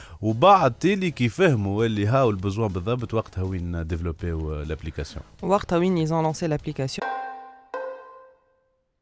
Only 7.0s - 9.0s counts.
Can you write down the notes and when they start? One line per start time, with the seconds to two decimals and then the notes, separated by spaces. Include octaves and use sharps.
7.02 C4
7.74 C5